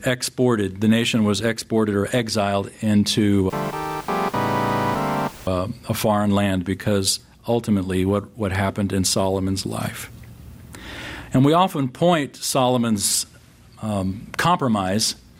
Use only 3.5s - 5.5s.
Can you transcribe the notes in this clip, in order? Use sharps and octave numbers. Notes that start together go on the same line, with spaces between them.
D3 F3 G3 A3
D#3 G4 A4
F3 G3 A3 B3 G4 G#4
A2 C#3 G3 B3 D#4 B4
D3 G3 A3 A#3 C4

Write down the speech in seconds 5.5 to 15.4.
uh, a foreign land because ultimately what, what happened in Solomon's life. And we often point Solomon's um, compromise